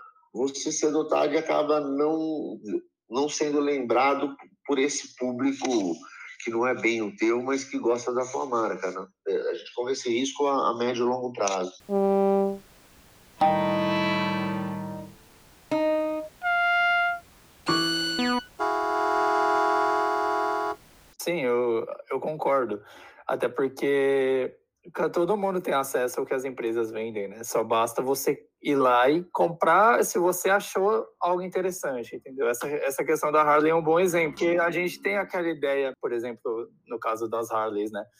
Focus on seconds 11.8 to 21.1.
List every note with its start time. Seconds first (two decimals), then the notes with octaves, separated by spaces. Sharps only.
11.91 G3
13.41 A2 D#3 G3 A3 D#4 E4 G5
15.71 D#4
16.44 F5
17.68 E3 C#6 D6 F#6
18.19 B3
18.60 E4 F#4 G#4 F5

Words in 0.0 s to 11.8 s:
você cedo ou tarde acaba não, não sendo lembrado por esse público que não é bem o teu, mas que gosta da tua marca, né? É, a gente corre esse risco a, a médio e longo prazo.